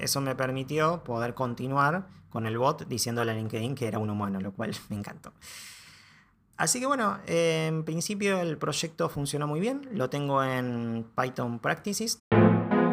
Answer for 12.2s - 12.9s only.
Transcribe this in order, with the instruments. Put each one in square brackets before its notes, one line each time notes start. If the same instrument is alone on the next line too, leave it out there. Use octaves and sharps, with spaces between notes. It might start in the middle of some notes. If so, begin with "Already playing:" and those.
[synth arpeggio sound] A2 A3 [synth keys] F3 G#3 B3
[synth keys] F3 G#3 B3